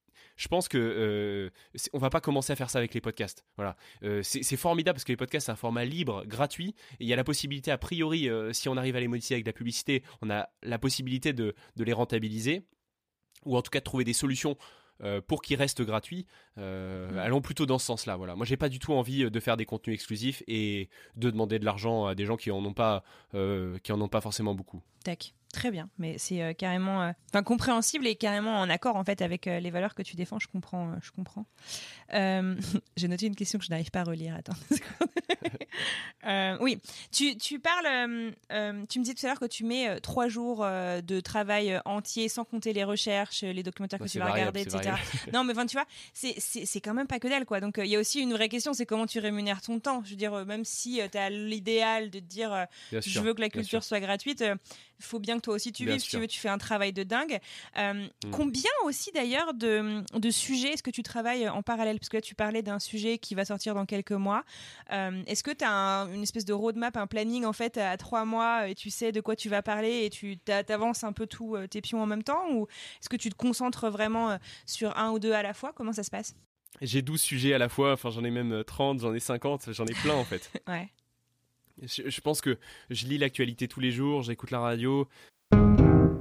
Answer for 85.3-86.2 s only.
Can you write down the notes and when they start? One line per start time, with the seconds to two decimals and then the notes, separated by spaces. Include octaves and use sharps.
85.52 E1 G#2 G#3
85.78 G#1 E2 C3 D#3